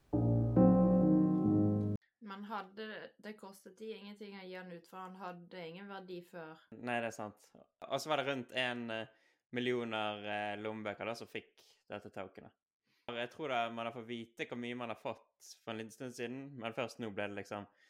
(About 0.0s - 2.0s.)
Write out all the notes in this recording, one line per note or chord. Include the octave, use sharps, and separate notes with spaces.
A#1
F#3 C4
D#3
G#2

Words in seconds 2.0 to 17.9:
Men hadde det kostet de ingenting å gi han ut, for han hadde ingen verdi før? Nei, det er sant. Og så var det rundt én millioner eh, lommebøker da, som fikk dette tokenet. Jeg tror da man har fått vite hvor mye man har fått for en liten stund siden, men først nå ble det liksom